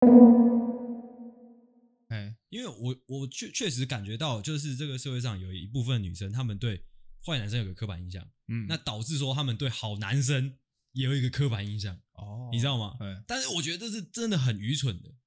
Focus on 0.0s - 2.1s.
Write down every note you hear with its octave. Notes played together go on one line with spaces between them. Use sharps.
A#3 B3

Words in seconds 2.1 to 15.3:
哎，因为我我确确实感觉到，就是这个社会上有一部分女生，她们对坏男生有个刻板印象，嗯，那导致说她们对好男生。也有一个刻板印象哦，你知道吗？嗯，但是我觉得这是真的很愚蠢的，